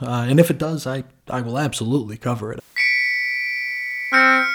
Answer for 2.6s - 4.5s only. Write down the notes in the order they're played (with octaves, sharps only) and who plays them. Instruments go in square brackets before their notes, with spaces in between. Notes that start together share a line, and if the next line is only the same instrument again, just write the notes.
[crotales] B6 C#7 D7
[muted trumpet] C4 [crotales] F6 C#7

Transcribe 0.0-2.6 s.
Uh, and if it does, I, I will absolutely cover it.